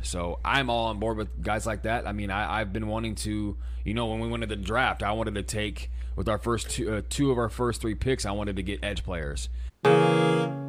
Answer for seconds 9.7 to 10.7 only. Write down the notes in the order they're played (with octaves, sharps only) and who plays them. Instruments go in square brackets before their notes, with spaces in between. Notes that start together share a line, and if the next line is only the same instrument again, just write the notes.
[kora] C#3 [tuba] E3 [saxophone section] A#3 G#4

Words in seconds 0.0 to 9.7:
So I'm all on board with guys like that. I mean, I, I've been wanting to, you know, when we went to the draft, I wanted to take with our first two, uh, two of our first three picks, I wanted to get edge players.